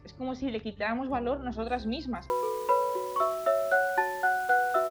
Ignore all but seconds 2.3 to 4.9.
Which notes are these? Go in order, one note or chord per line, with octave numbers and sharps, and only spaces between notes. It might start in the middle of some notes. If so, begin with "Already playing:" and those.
Already playing: F#4 B4 B5
A4
B4 C#5 B5
F#4
C#6
F#4 E5 E6
C#5 E5 E6
C#5 F#5 F#6
F#4 A5 A6
F#4 F#5 F#6
B4 F#5 F#6
F#4 E5 E6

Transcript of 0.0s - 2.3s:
Es como si le quitáramos valor nosotras mismas.